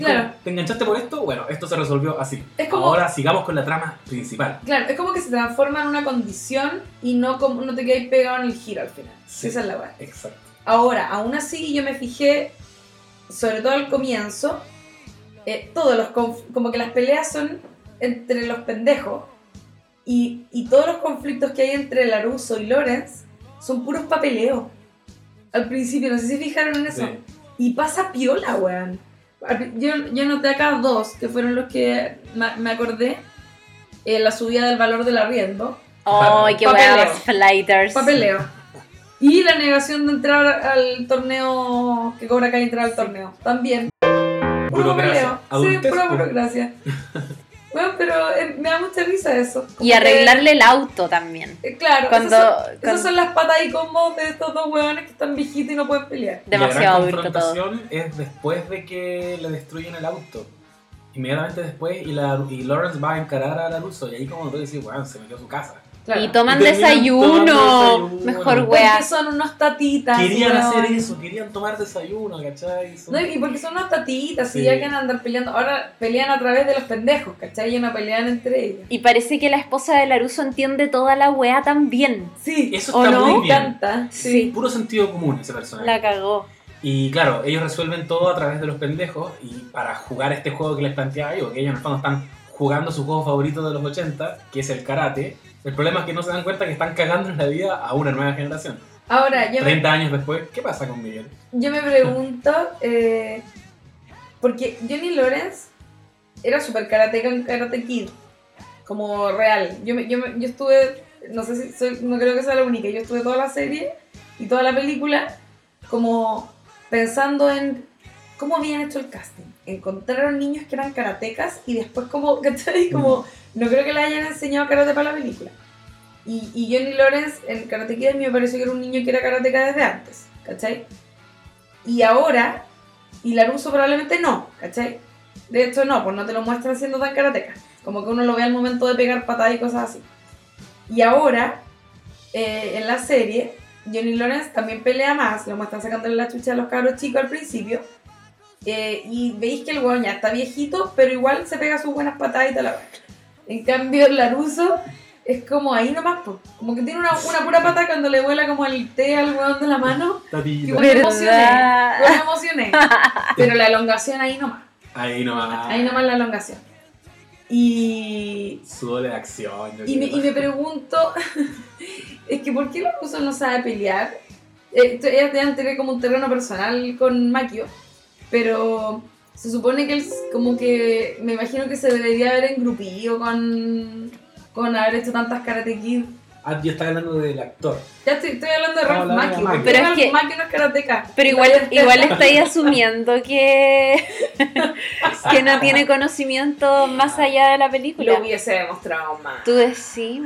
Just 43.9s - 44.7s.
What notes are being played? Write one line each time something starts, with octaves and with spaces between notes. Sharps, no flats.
E3 C5 D5
E2